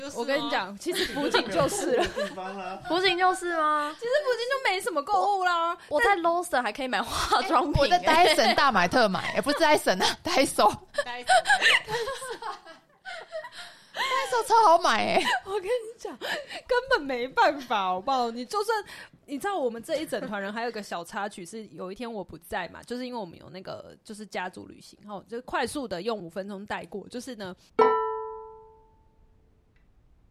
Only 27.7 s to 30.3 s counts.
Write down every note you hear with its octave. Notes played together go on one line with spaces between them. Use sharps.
A4 B5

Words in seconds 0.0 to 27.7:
我跟你讲，其实福景就是了，地方啊，不仅就是吗？其实福景就没什么购物啦。我在 l o s e r 还可以买化妆品、我在 Dyson 大买特买，也不是 Dyson 啊， 戴 手，戴手超好买哎、 我跟你讲，根本没办法，好不好？你就算你知道，我们这一整团人还有一个小插曲是，有一天我不在嘛，就是因为我们有那个就是家族旅行，哈，就快速的用五分钟带过。就是呢，